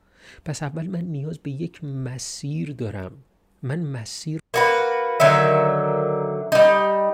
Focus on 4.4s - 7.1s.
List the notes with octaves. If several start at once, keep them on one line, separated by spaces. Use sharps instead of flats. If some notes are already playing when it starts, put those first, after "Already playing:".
A#3 F#4 B4
D3 D#3 F#3 E5
G3 D#4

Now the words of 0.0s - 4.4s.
پس اول من نیاز به یک مسیر دارم. من مسیر